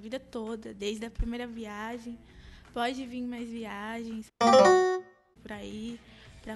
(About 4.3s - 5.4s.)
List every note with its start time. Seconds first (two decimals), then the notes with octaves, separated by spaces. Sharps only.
4.41 A#3
4.47 G4
4.53 C4
4.59 G3
4.65 F#4